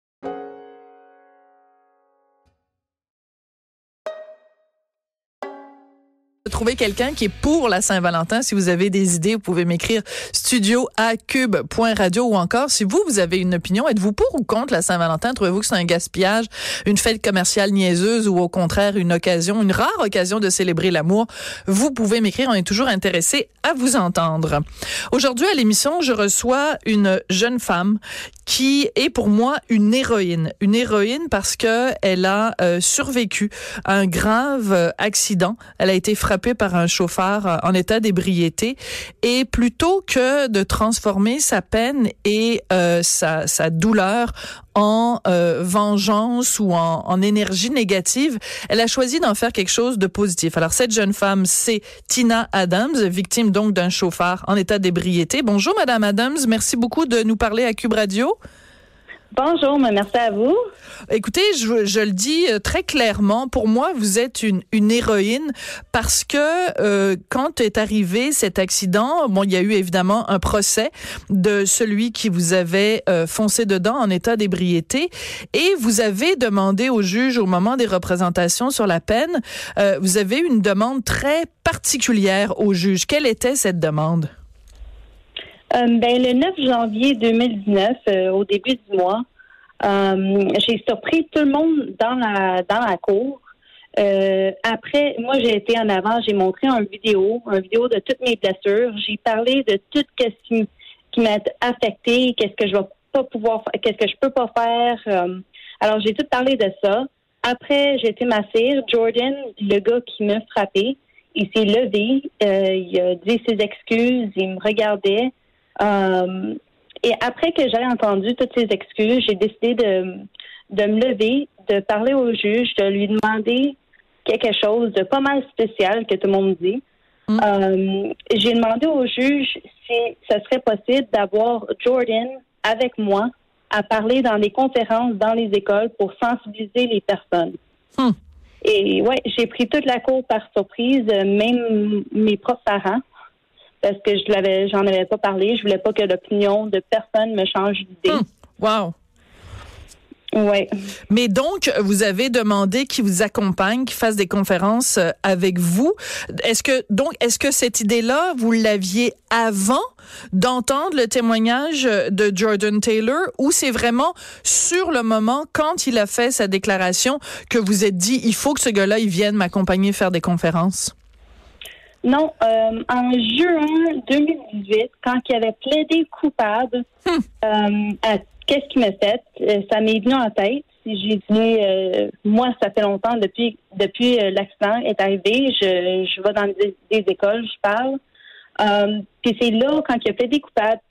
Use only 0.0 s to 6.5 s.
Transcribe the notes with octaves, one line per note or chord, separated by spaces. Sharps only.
C#4 G#4 A#4 C5 C#5 F#5
D#5
C#4 G4